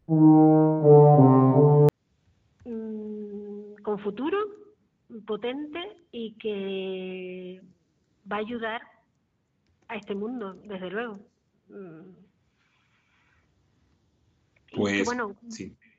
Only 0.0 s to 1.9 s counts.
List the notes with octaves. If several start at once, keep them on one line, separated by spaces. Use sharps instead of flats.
D#3
D3
C3
D3